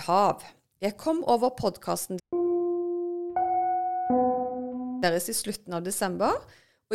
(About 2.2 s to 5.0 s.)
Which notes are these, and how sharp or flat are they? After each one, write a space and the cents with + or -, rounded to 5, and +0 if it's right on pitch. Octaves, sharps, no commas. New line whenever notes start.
F4 +0
F#5 -10
B3 +30